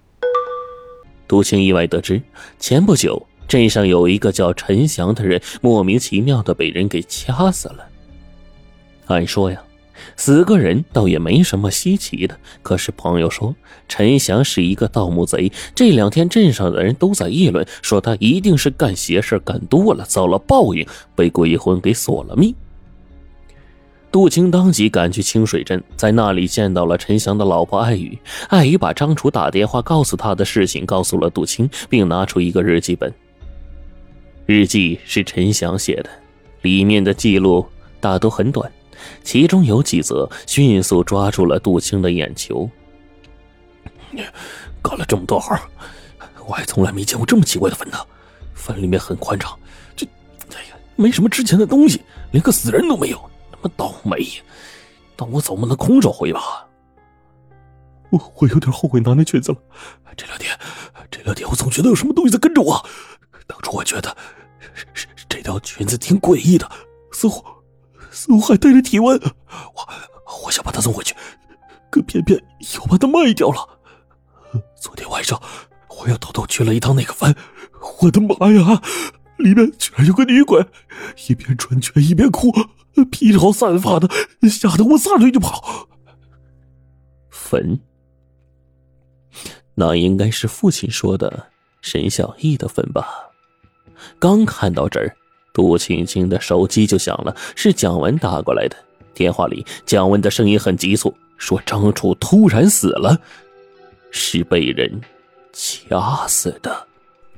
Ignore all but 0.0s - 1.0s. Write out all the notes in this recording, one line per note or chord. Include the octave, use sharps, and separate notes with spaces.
B4
D6
B4